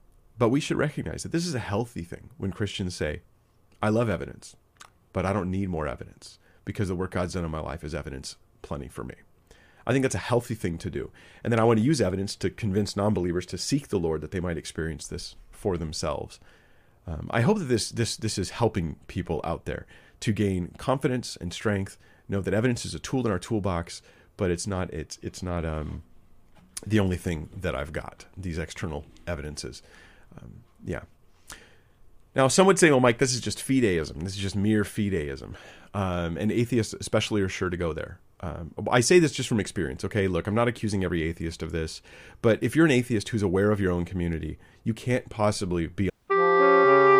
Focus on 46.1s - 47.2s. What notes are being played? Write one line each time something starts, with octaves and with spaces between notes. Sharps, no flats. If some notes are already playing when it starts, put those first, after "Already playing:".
F3 G4
C#4
C#3